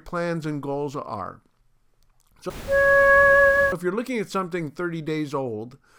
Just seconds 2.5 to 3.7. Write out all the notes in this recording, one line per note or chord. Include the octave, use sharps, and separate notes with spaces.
C#5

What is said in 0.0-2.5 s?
plans and goals are. So